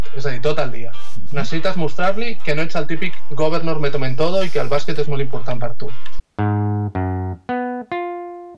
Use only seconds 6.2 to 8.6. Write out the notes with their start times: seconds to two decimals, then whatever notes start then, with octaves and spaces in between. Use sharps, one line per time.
6.39 G#2
6.95 F#2
7.49 B3
7.92 F4